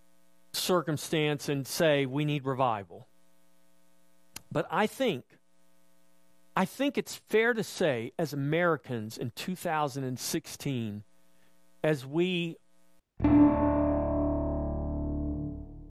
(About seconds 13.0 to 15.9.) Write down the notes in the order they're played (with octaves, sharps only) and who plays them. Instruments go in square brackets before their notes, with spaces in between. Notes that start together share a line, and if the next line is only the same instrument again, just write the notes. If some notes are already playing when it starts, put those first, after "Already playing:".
[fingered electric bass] D1 D4